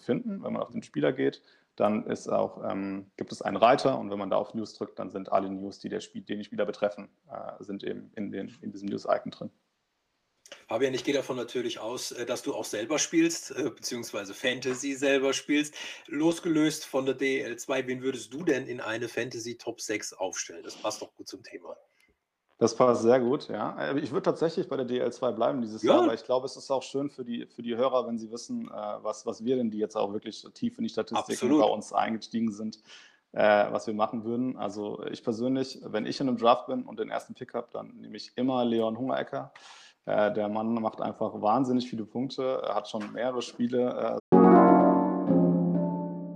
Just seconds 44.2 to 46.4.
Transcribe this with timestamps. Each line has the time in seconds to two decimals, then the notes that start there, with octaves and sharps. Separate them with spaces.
44.32 F#3 A#3 C#4 F#4 G#4
44.43 E4 F#4
44.51 F4
44.55 D4 E4
44.68 C#4 D#4
44.80 D4
45.27 F3 G#3 C4 C#4
45.74 D4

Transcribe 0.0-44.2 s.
finden. Wenn man auf den Spieler geht, dann ist auch, ähm, gibt es einen Reiter und wenn man da auf News drückt, dann sind alle News, die der Spiel, den Spieler betreffen, äh, sind eben in, den, in diesem News-Icon drin. Fabian, ich gehe davon natürlich aus, äh, dass du auch selber spielst, äh, beziehungsweise Fantasy selber spielst. Losgelöst von der DL2, wen würdest du denn in eine Fantasy Top 6 aufstellen? Das passt doch gut zum Thema. Das passt sehr gut, ja. Äh, ich würde tatsächlich bei der DL2 bleiben dieses ja. Jahr, weil ich glaube, es ist auch schön für die, für die Hörer, wenn sie wissen, äh, was, was wir denn, die jetzt auch wirklich tief in die Statistiken Absolut. bei uns eingestiegen sind, äh, was wir machen würden. Also ich persönlich, wenn ich in einem Draft bin und den ersten Pick habe, dann nehme ich immer Leon Hungerecker. Der Mann macht einfach wahnsinnig viele Punkte. Hat schon mehrere Spiele